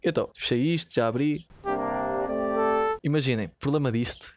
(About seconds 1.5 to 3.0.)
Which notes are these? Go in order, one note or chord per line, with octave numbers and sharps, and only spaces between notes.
C3 G3 A#3 D4 G4
A3 C4 G4 D5
A4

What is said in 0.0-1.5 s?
Então, fechei isto, já abri.